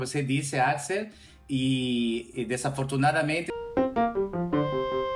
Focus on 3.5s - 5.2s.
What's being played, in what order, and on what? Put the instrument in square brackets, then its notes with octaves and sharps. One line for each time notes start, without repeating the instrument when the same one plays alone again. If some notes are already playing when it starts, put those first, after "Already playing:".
Already playing: [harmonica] A#4
[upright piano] C4
A#3
G3
F3
[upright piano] D3 [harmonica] C5
[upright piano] C3
C3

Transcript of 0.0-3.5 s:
você disse, Axel, e, e desafortunadamente